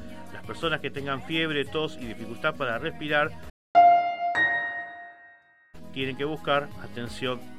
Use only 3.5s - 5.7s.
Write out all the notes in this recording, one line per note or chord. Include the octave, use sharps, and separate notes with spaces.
F5
A#6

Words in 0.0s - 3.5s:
Las personas que tengan fiebre, tos y dificultad para respirar